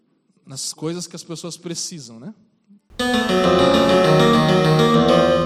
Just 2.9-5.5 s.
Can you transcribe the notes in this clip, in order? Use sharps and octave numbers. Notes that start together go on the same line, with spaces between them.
B3
A3
F#3
F2
C#3
A3
F#3
D#3
A#3
D#3
F#3
D#3
A#3
E2
F3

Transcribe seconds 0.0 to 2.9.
nas coisas que as pessoas precisam, né?